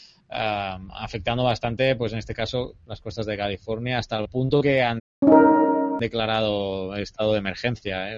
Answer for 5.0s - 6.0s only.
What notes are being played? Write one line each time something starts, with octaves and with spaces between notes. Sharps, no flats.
C#4 D#4 A#4